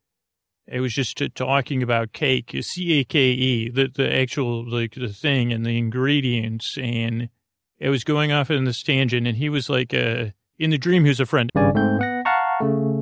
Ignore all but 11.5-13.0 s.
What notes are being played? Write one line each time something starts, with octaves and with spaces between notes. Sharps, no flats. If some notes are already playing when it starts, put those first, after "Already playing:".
G#1 G2 C#3 D5 G#5
G#2 A3 C4 G6
B3 F#5 A#6
F5 F#5 A5 A#5 C#6
C#3 A3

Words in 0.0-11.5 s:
It was just talking about cake, C A K E, the the actual like the thing and the ingredients, and it was going off in this tangent. And he was like, uh, in the dream, he was a friend.